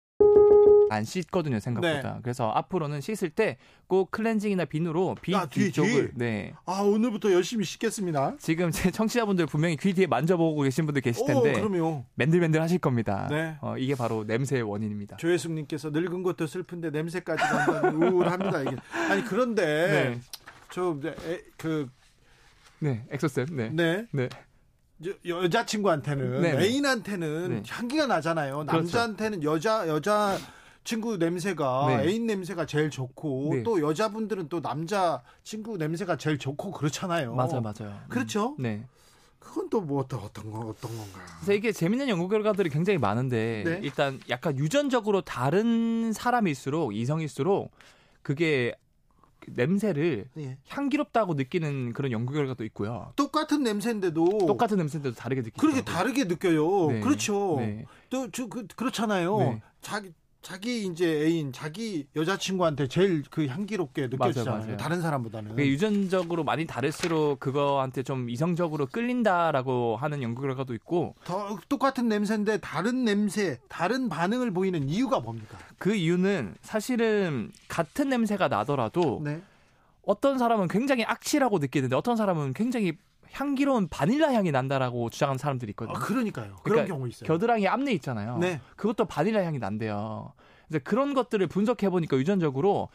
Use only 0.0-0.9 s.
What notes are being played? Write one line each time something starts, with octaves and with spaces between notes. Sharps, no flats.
G#4
G#4
G#4
G#4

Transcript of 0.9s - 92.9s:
안 씻거든요, 생각보다. 네. 그래서 앞으로는 씻을 때꼭 클렌징이나 비누로 귀 아, 뒤, 뒤쪽을 뒤. 네. 아, 오늘부터 열심히 씻겠습니다. 지금 제 청취자분들 분명히 귀 뒤에 만져보고 계신 분들 계실 텐데 오, 그럼요. 맨들맨들 하실 겁니다. 네. 어, 이게 바로 냄새의 원인입니다. 조혜숙님께서 늙은 것도 슬픈데 냄새까지 간다니 우울합니다, 이게. 아니, 그런데, 네. 저, 이제 애- 그, 네, 엑소쌤. 네. 네. 네. 여- 여자친구한테는 네네. 애인한테는 네. 향기가 나잖아요. 그렇죠. 남자한테는 여자 여자 친구 냄새가 네. 애인 냄새가 제일 좋고 네. 또 여자분들은 또 남자 친구 냄새가 제일 좋고 그렇잖아요. 맞아, 맞아요. 그렇죠? 네. 그건 또뭐 어떤 어떤 거 어떤 건가? 그래서 이게 재밌는 연구 결과들이 굉장히 많은데 네. 일단 약간 유전적으로 다른 사람일수록 이성일수록 그게 냄새를 예. 향기롭다고 느끼는 그런 연구 결과도 있고요. 똑같은 냄새인데도 똑같은 냄새인데도 다르게 느끼고 그렇게 다르게 느껴요. 네. 그렇죠. 네. 또저 그, 그렇잖아요. 네. 자기 자기 이제 애인 자기 여자친구한테 제일 그 향기롭게 느껴지잖아요. 맞아요. 다른 사람보다는. 유전적으로 많이 다를수록 그거한테 좀 이성적으로 끌린다라고 하는 연구 결과도 있고 더 똑같은 냄새인데 다른 냄새, 다른 반응을 보이는 이유가 뭡니까? 그 이유는 사실은 같은 냄새가 나더라도 네. 어떤 사람은 굉장히 악취라고 느끼는데 어떤 사람은 굉장히 향기로운 바닐라 향이 난다라고 주장하는 사람들이 있거든요. 아, 그러니까요. 그런 그러니까 경우 있어요. 겨드랑이 앞니 있잖아요. 네. 그것도 바닐라 향이 난대요. 이제 그런 것들을 분석해 보니까 유전적으로